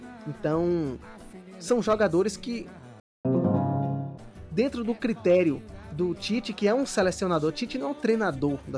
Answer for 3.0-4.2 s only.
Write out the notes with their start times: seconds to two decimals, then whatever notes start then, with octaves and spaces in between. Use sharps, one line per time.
3.25 C3
3.34 F3
3.44 G#2
3.54 C#3